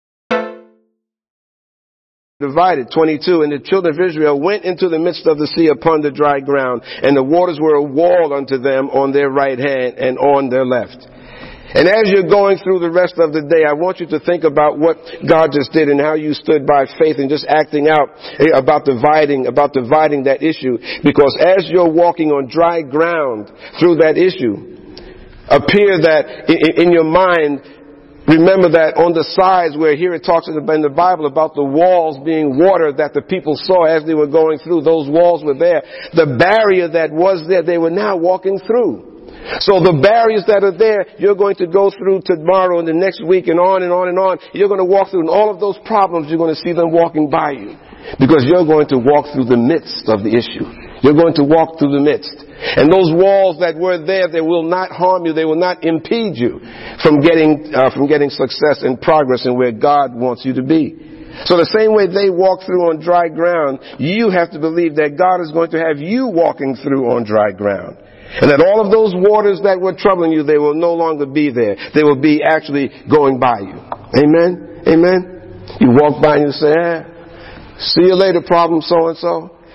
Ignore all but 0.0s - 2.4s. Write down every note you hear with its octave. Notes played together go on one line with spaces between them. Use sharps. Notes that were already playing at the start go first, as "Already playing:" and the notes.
A3 F4 A4 B4 C5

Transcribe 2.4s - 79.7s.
divided. 22, and the children of Israel went into the midst of the sea upon the dry ground, and the waters were a wall unto them on their right hand and on their left. And as you're going through the rest of the day, I want you to think about what God just did and how you stood by faith and just acting out eh, about dividing, about dividing that issue. Because as you're walking on dry ground through that issue, appear that in your mind, Remember that on the sides where here it talks in the Bible about the walls being water that the people saw as they were going through, those walls were there. The barrier that was there, they were now walking through. So the barriers that are there, you're going to go through tomorrow and the next week and on and on and on. You're going to walk through and all of those problems, you're going to see them walking by you. Because you're going to walk through the midst of the issue. You're going to walk through the midst. And those walls that were there, they will not harm you. They will not impede you from getting, uh, from getting success and progress in where God wants you to be. So the same way they walk through on dry ground, you have to believe that God is going to have you walking through on dry ground. And that all of those waters that were troubling you, they will no longer be there. They will be actually going by you. Amen? Amen? You walk by and you say, eh, See you later, problem so and so.